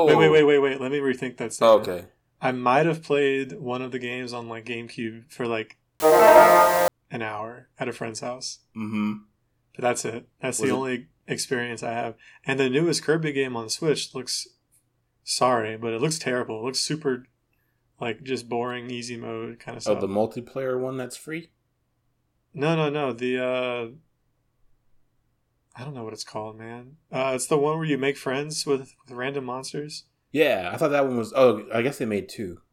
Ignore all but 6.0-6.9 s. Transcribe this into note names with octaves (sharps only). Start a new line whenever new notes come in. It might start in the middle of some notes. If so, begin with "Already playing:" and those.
D#3
F3
A3
D#4
F3